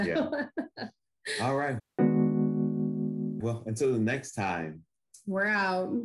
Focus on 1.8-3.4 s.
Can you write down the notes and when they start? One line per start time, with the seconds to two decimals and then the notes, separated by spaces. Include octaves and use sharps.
1.99 D#3 G#3 B3 D4 F#4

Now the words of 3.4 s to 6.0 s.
Well, until the next time. We're out.